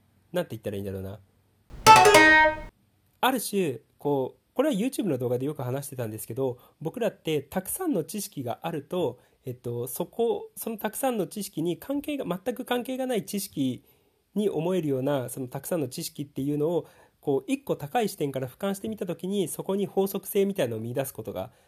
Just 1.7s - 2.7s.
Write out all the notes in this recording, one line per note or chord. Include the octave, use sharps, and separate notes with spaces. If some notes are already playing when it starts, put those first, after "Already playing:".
A4
F#4
G#4
D#4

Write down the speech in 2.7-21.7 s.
ある種こうこれは YouTube の動画でよく話してたんですけど僕らってたくさんの知識があると、えっと、そこそのたくさんの知識に関係が全く関係がない知識 に思えるようなそのたくさんの知識っていうのをこう一個高い視点から俯瞰してみた時にそこに法則性みたいなのを見出すことが